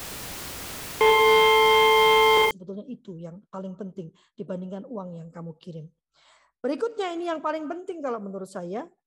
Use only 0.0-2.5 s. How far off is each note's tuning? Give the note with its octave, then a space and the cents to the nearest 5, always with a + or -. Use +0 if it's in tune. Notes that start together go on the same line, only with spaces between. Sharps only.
A4 +0 C6 +15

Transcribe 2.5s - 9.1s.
Sebetulnya itu yang paling penting dibandingkan uang yang kamu kirim. Berikutnya ini yang paling penting kalau menurut saya